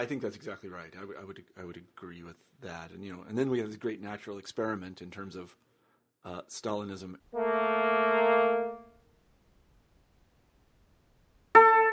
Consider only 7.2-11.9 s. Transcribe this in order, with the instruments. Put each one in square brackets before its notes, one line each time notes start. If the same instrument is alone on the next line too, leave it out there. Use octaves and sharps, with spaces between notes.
[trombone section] A3 A#3
[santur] A4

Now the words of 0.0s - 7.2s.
think that's exactly right. I, w- I would I would agree with that. And you know, and then we have this great natural experiment in terms of uh, Stalinism